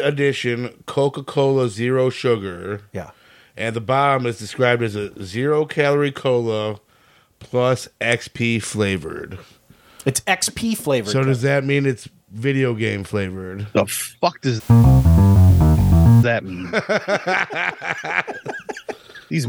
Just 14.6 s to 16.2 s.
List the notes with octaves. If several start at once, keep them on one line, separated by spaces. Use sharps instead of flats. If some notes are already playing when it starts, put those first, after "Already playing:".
A#2
C2
E2
G2
F#2
F1
D#2
F#1
E2
A#2